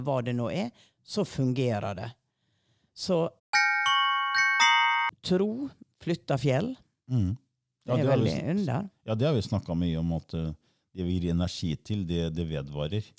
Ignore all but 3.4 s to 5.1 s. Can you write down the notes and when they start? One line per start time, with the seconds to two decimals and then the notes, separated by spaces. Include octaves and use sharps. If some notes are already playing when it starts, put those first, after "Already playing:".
3.53 G#5 F6 G6 A#6 C#7
3.86 C#6 F#7
4.35 G6 A#6 C#7
4.60 A#5 D#6 A#6 C7 C#7 F#7